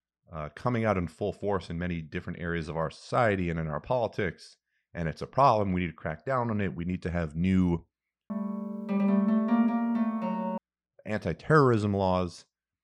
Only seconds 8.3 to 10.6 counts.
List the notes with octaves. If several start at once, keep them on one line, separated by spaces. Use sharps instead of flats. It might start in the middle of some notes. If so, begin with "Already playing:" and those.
Already playing: G3 A3
G3
G3
A3
A3
A#3
A#3
A3
F#3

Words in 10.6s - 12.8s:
anti-terrorism laws.